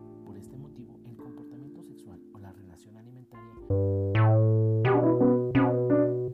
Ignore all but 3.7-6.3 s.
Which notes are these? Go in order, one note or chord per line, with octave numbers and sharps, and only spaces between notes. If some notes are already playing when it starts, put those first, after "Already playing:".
Already playing: G2
A2
B2 G4
D4
E4
B3
B2 C4
D4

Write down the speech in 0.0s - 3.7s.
Por este motivo, el comportamiento sexual o la relación alimentaria